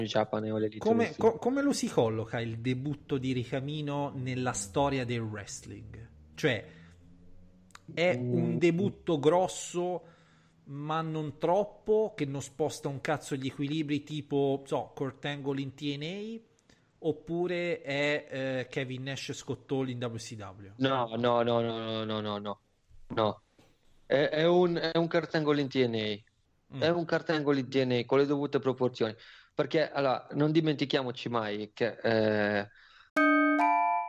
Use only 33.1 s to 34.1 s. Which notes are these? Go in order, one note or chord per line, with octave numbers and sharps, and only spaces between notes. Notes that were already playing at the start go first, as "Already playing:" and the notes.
D4 D#5 D#6 G6 C#7
F5 A5 B5 D7